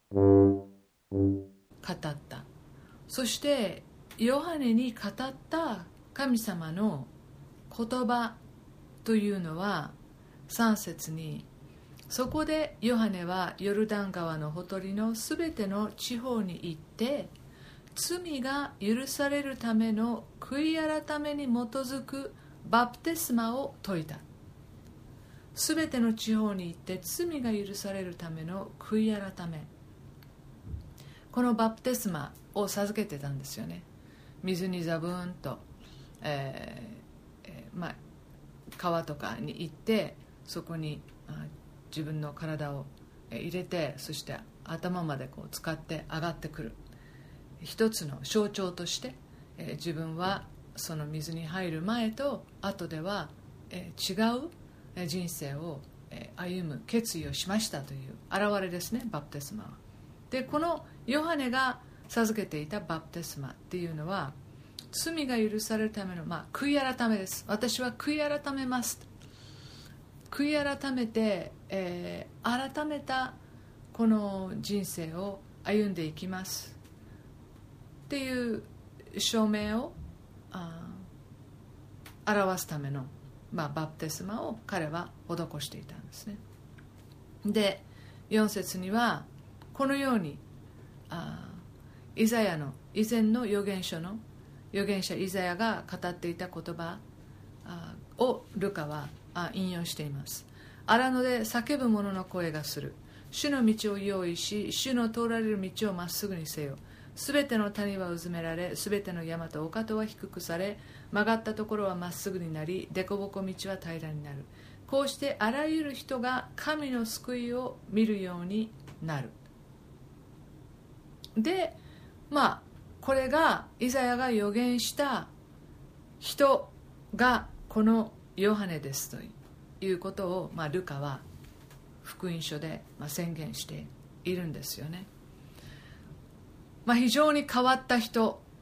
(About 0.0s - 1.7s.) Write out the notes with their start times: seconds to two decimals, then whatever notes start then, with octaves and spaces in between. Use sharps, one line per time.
0.14 G2
1.11 G2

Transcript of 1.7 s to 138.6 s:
語った。そしてヨハネに語った神様の言葉というのは 3節に そこでヨハネはヨルダン川のほとりのすべての地方に行って罪が許されるための悔い改めに基づくバプテスマを説いた。すべての地方に行って罪が許されるための悔い改め。このバプテスマを授けてたんですよね。水にザブーンと、えーえー、まあ、川とかに行ってそこに自分の体を入れてそして頭までこう使って上がってくる。一つの象徴として、え、自分はその水に入る前と後では、え、違う人生を歩む決意をしましたという現れですねバプテスマは。でこのヨハネが授けていたバプテスマっていうのは罪が許されるための、まあ、悔い改めです。私は悔い改めます。悔い改めて、えー、改めたこの人生を歩んでいきますっていう証明を表すための、まあ、バプテスマを彼は施していたんですね。で 4節には このようにあイザヤの以前の預言書の預言者イザヤが語っていた言葉をルカは引用しています。荒野で叫ぶ者の声がする。主の道を用意し主の通られる道をまっすぐにせよ。すべての谷はうずめられすべての山と丘とは低くされ曲がったところはまっすぐになり凸凹道は平らになる。こうしてあらゆる人が神の救いを見るようになる。でまあこれがイザヤが予言した人がこのヨハネですという。いうことを、まあ、ルカは福音書で、まあ、宣言しているんですよね、まあ、非常に変わった人